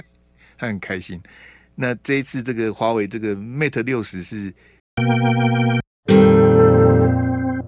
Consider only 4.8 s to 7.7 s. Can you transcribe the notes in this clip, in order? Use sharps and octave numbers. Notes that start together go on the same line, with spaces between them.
B2 A#3 G5
F2 A#2 D#3 G3 C4 A4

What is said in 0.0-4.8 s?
他很开心。那这一次这个华为这个 Mate 六十是，